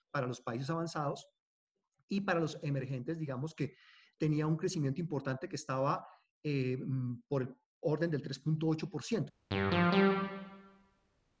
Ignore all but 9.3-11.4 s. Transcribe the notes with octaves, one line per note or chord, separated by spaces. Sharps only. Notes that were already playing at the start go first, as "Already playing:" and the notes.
G2
F3
G3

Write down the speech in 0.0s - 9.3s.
para los países avanzados y para los emergentes, digamos que tenía un crecimiento importante que estaba eh, mm, por orden del 3.8%,